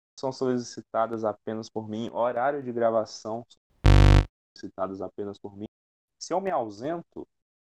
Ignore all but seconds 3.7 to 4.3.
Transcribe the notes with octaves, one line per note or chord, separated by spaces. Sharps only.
G1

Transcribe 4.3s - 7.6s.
solicitadas apenas por mim. Se eu me ausento,